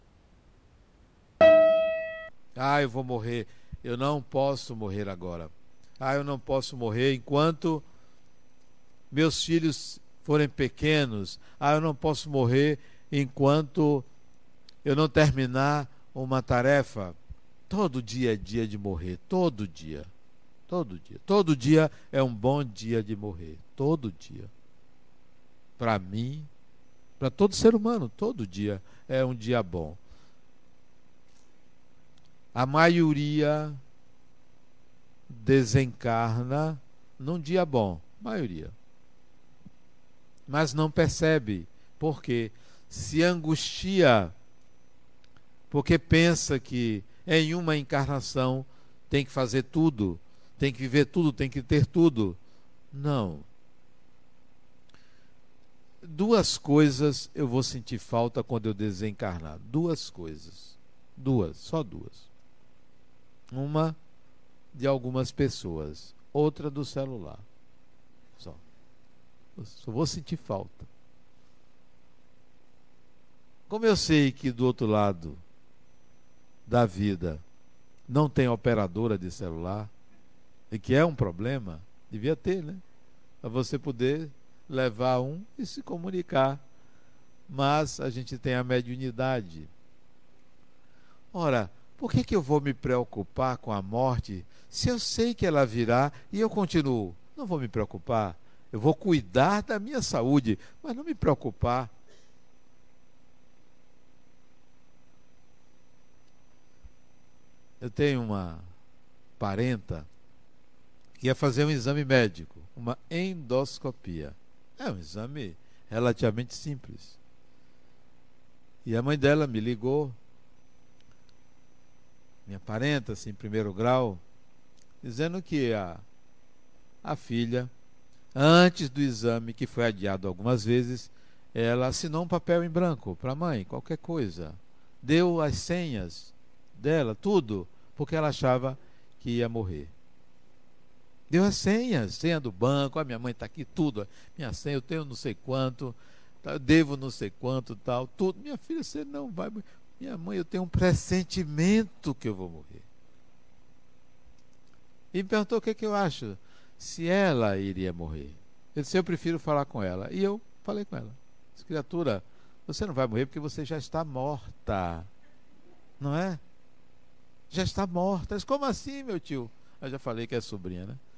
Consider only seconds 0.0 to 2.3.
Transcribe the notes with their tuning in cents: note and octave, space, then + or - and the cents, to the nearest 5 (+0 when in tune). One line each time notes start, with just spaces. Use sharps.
E5 -35